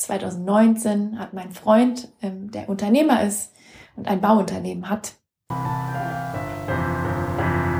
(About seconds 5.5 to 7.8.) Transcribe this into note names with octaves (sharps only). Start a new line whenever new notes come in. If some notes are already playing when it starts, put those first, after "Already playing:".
Already playing: C2 C3 E3 B5
C2 A5
G5
F5
C3 E3 G5
F5
G1 E5
F2 C3 E3 C5
G1
F2 C3 E3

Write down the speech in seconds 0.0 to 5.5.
2019 hat mein Freund, ähm, der Unternehmer ist und ein Bauunternehmen hat,